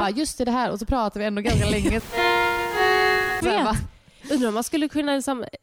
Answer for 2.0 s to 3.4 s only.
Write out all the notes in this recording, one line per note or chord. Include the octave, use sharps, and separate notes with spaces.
F4 A#4
F#4 G#4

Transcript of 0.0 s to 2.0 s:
bara, just det, det här och så pratar vi ändå ganska länge.